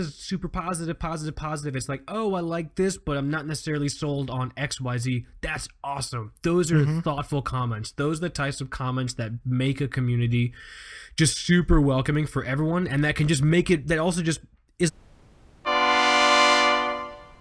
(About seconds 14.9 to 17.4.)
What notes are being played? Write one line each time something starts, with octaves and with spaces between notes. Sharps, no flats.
B3 D4 F4 D5 C6